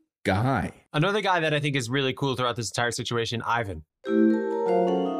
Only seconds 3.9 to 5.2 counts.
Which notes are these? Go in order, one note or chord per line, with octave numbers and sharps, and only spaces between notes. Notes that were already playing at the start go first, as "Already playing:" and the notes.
A3 E4 G4 C5
A#4 A5
A#4 C#5 A5 A#5
F#3 F4 F#4 C5 F5
C#4 A4 F#5
D#4 E5